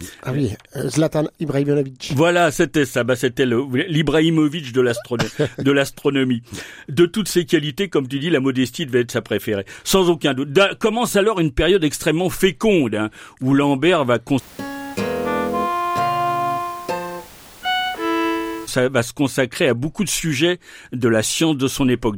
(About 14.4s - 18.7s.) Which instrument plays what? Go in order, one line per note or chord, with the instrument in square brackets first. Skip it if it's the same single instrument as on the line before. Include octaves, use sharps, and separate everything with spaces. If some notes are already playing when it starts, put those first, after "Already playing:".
[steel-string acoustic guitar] C#4
E2 G#3 A#3
[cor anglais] D4
F4
[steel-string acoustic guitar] A#2 C#3 F5
F3 C5 A5
[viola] F#5
E4 A4